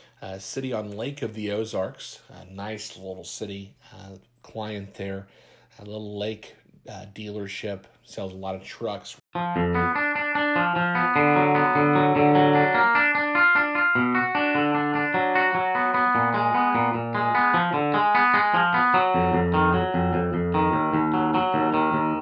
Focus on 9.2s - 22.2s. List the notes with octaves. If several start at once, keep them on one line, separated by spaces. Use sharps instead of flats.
F3
F2
B3
D4
D4
D4
F3
F3
B3
D3
F#3
B3
D3
F#3
D3
F#3
D4
A#3
D4
D4
F4
D4
F4
B2
F#4
D4
D3
D4
D4
F#3
F#4
F#3
B3
B3
A#2
G#3
B3
A#2
A#2
G#3
B3
F3
D3
G#3
B3
G#3
F3
B3
F#3
F2
F2
D#3
F#3
F2
F2
F2
D#3
D#2
D#2
F#3
F#3
D#2
D#3
D#2